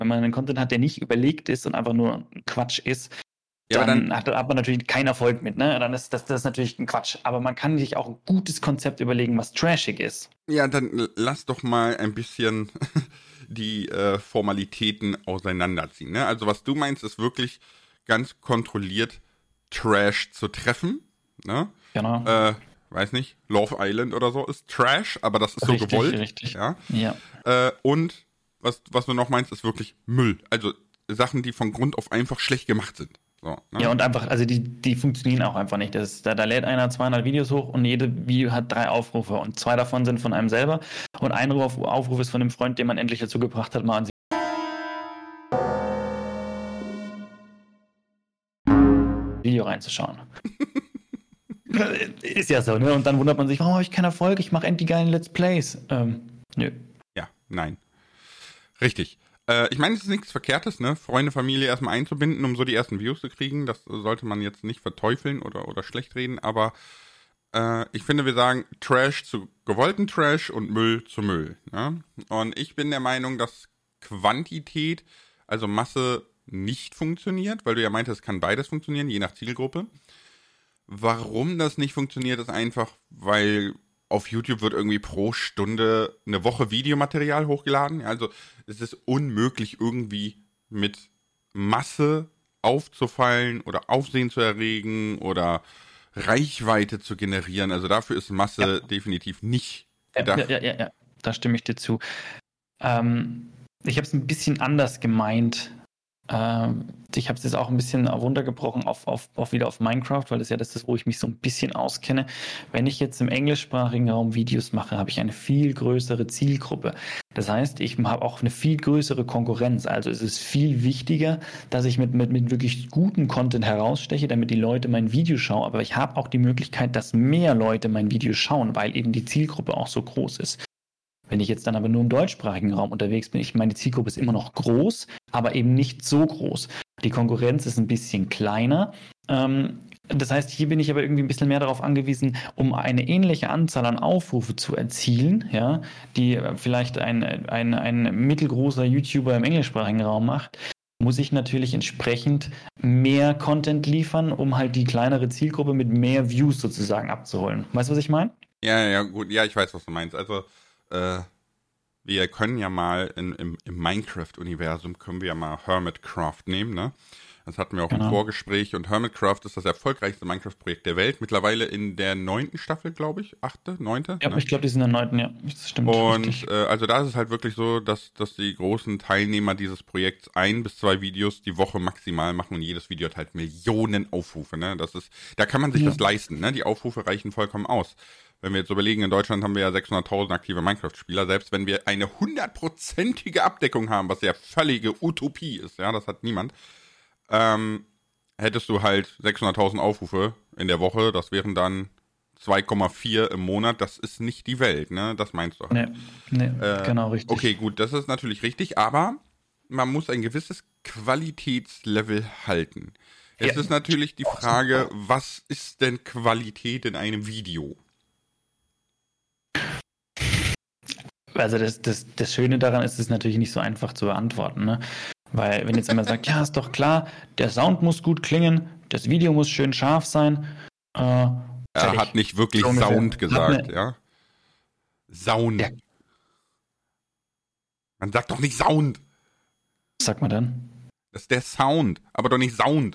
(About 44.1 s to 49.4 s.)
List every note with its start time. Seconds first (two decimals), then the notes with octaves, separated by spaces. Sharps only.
44.31 D#4 E4 F5 A5 B5
45.52 D#1 G#3 B3 C5 D#5
48.67 A#1 G#2 C#4